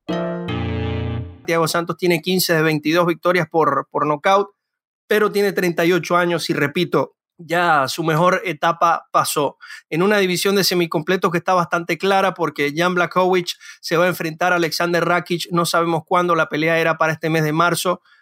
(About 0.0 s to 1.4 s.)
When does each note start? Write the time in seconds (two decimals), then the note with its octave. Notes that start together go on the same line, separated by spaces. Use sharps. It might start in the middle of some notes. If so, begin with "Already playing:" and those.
0.09 F3 A#4 C5 D5 E5 F5
0.48 F2 A#2 D4 A4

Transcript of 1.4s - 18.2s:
Thiago Santos tiene 15 de 22 victorias por, por knockout, pero tiene 38 años y repito, ya su mejor etapa pasó. En una división de semicompletos que está bastante clara porque Jan Blachowicz se va a enfrentar a Alexander Rakic, no sabemos cuándo, la pelea era para este mes de marzo,